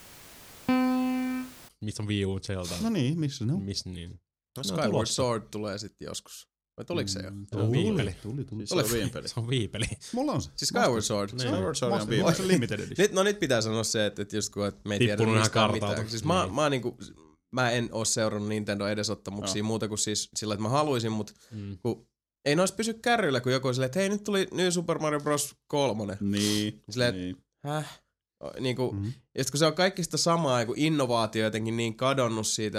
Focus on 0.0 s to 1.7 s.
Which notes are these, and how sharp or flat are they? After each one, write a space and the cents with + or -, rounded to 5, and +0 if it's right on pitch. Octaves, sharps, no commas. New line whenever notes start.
C4 -45